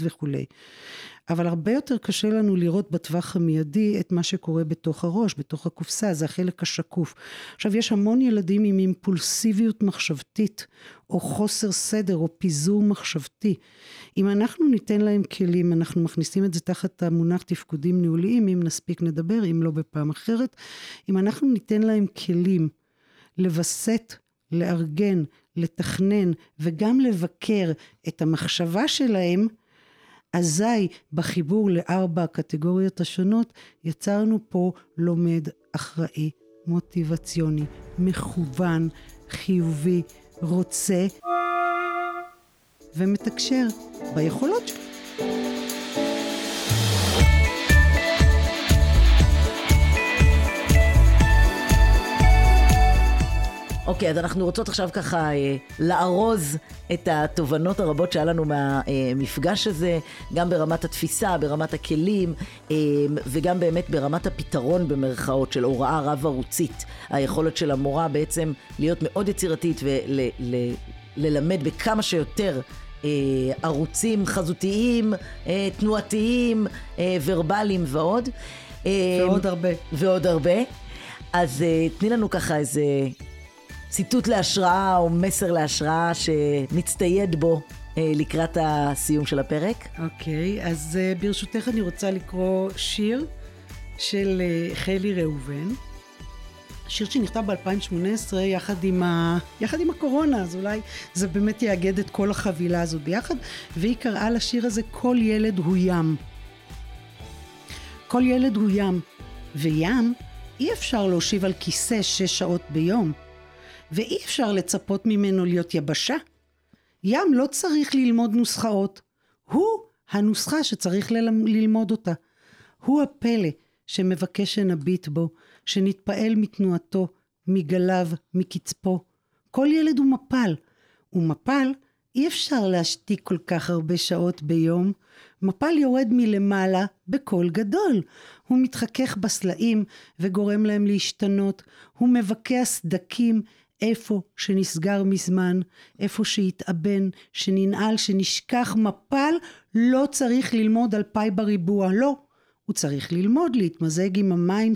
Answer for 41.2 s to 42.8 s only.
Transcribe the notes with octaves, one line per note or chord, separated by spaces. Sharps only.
F4 F5 D6 D#6